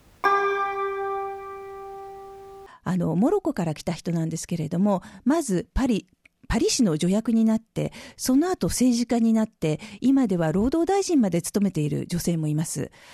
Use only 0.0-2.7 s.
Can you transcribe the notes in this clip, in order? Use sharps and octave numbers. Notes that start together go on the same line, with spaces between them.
G4 D6